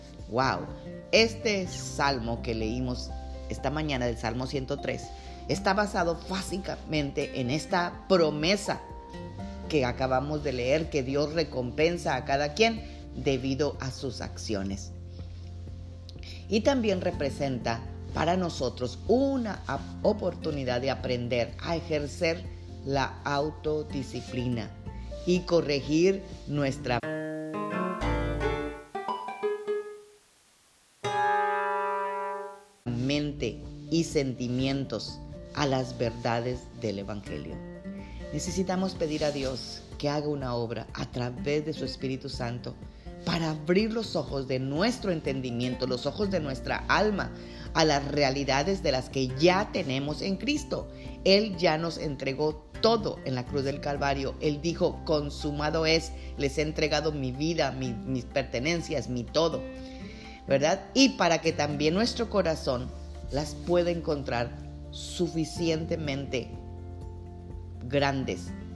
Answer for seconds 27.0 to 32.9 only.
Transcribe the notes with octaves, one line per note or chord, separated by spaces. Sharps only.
D#3
G#3
F#3 A3 F4 C5
A1 A#2 D3 D4 B4
D4 F#4 G#4 A4
G4
B5
G5
G#4
G#4
G3 G#4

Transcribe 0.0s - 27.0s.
¡Wow! Este salmo que leímos esta mañana del Salmo 103 está basado básicamente en esta promesa que acabamos de leer, que Dios recompensa a cada quien debido a sus acciones. Y también representa para nosotros una oportunidad de aprender a ejercer la autodisciplina y corregir nuestra